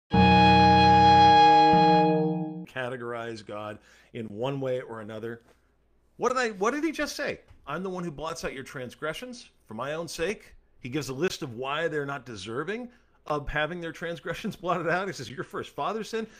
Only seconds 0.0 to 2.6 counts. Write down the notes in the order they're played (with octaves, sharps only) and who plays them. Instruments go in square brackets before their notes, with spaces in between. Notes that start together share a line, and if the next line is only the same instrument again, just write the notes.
[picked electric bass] F2 B2 F#3 [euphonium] D#3 [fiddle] G#5
[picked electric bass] F3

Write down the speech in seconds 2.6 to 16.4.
categorize God in one way or another? What did I what did he just say? I'm the one who blots out your transgressions for my own sake. He gives a list of why they're not deserving of having their transgressions blotted out. He says, Your first father sinned,